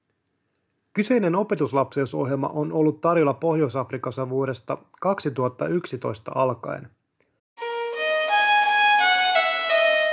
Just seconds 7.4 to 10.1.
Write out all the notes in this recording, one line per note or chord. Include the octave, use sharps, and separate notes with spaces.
A#4
D#5
G#5
G#5
F#5
E5
D#5